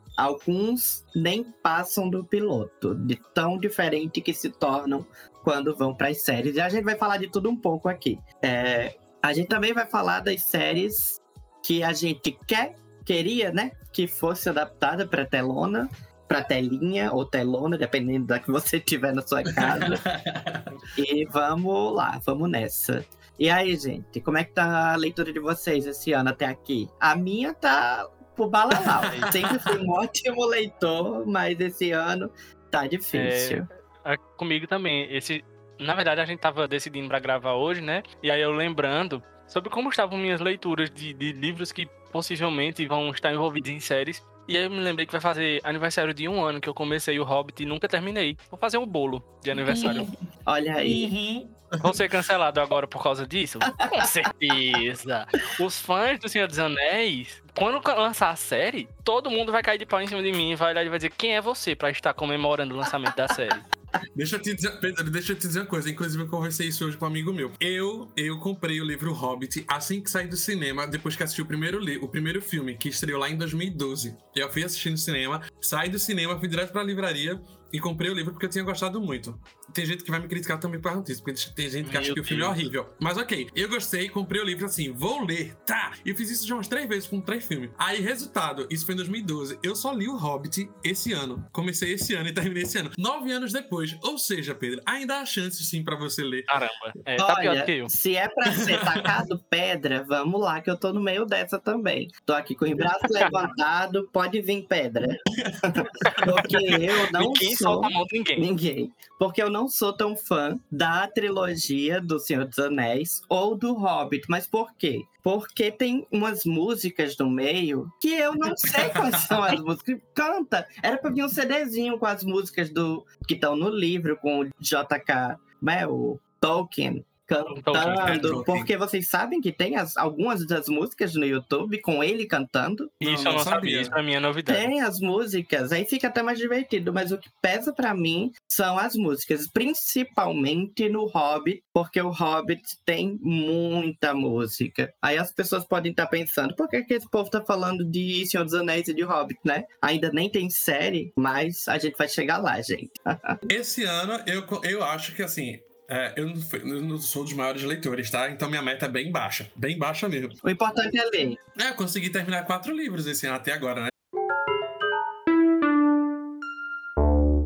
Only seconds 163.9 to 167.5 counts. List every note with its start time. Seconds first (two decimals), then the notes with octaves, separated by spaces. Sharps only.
164.13 F#4 G#4 G5
164.29 C#5 A5 F6 G#6
164.47 G4 G#4 B5 E6 C7 F7
164.62 E5
164.80 G#4 D5 D#6 G6 F#7
164.92 A5 A#5 F#6
165.27 E4
165.62 D4
166.42 F6
166.97 D2